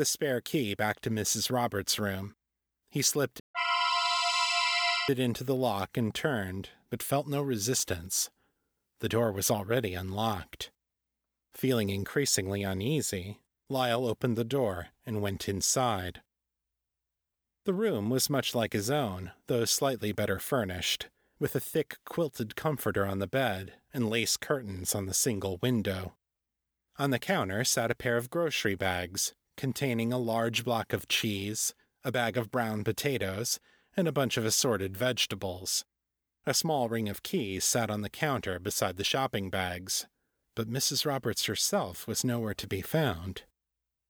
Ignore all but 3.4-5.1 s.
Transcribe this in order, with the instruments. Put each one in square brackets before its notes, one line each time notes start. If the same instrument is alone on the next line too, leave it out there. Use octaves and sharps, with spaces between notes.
[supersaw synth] F5 B5 C6 E6 D7 E7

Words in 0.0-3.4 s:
spare key back to Mrs. Roberts' room. He slipped